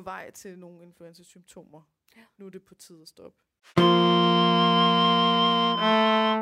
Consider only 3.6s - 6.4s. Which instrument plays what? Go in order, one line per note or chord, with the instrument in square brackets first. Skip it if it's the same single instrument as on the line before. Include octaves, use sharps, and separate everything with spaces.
[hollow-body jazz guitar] F3 [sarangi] A#3 [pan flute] C6
[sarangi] A3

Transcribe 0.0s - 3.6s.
vej til nogle influenza-symptomer. Ja. Nu er det på tide at stoppe.